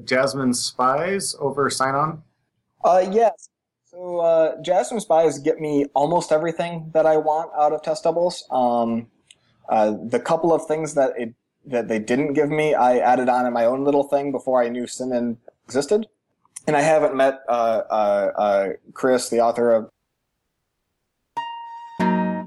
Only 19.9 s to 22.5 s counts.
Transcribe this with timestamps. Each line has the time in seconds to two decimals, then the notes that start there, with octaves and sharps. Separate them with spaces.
21.37 A#5
22.00 G#2 F#3 A#3 D#4 A#5